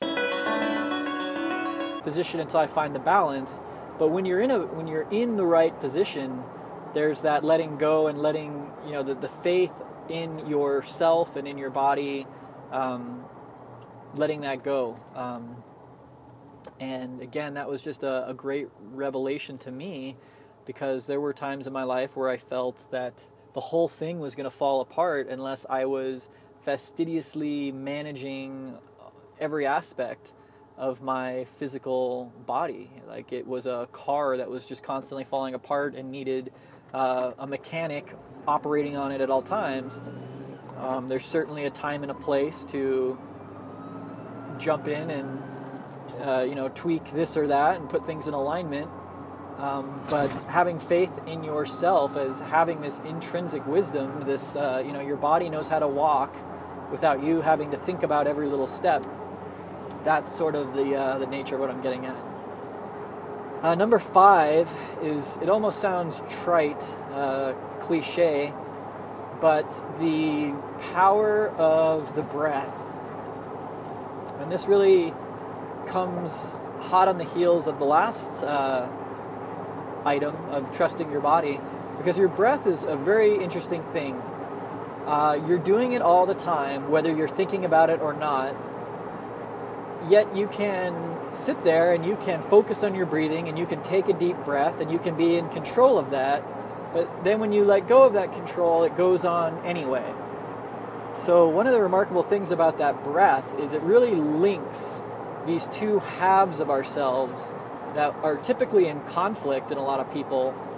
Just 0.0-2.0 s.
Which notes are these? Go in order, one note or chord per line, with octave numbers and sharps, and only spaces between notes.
C#4 E4
B4
F#3
A3 D4
E4
B4
F#4
C#5
F#3
B3 E4
F#4
C#5
C#5